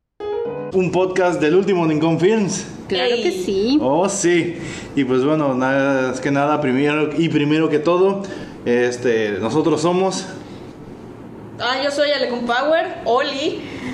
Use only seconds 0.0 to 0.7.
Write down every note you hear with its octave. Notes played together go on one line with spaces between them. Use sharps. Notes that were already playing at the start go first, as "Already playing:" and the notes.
G#4
A#4
D3 G#3 B3 B4